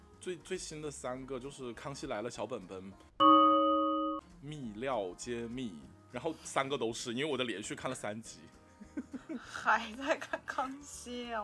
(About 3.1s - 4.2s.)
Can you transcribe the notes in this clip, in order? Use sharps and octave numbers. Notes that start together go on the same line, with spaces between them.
D#4 C#5 C#6 D#6 F#7